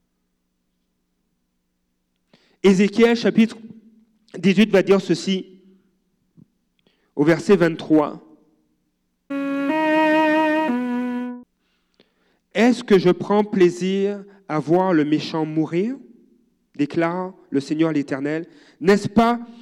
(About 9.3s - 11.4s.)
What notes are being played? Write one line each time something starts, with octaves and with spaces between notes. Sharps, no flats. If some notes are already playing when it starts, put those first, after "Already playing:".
Already playing: C#4
D#4
B3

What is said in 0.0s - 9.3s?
Ézéchiel chapitre 18 va dire ceci au verset 23.